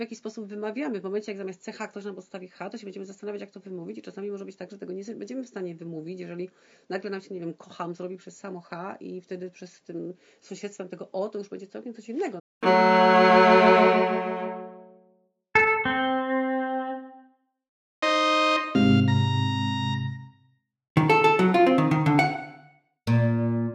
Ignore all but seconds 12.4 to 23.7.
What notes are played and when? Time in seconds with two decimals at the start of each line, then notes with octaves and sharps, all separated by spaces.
12.63 F#3 A3
15.55 A4
15.85 C4
18.03 D#4 C5 D#5
18.75 G#2 C3 F5
19.08 A#5
20.97 D#3
21.10 A4
21.24 A4
21.39 F#3
21.54 F4
21.66 C4
21.78 D#3
21.91 D#3
22.06 D3
22.19 F#5
23.07 A#2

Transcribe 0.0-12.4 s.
w jakiś sposób wymawiamy. W momencie, jak zamiast CH ktoś nam postawi H, to się będziemy zastanawiać, jak to wymówić i czasami może być tak, że tego nie będziemy w stanie wymówić, jeżeli nagle nam się, nie wiem, kocham zrobi przez samo H i wtedy przez tym sąsiedztwem tego O, to już będzie całkiem coś innego.